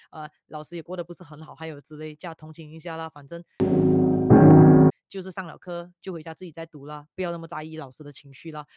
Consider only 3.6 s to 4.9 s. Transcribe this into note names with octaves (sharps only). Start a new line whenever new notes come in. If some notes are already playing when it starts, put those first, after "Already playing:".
Already playing: G#1 G#2 D#3 F#3 C#4
G#1 G#2 D#3 F#3 C#4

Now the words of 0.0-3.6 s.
呃，老师也过得不是很好，还有之类，叫同情一下啦。反正